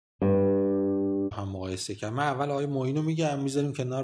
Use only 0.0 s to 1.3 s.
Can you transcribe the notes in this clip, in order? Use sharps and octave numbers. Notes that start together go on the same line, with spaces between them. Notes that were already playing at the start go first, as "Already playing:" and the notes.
G2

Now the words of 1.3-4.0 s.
هم مقایسه کرد. من اول آقای معین رو میگم می‌ذاریم کنار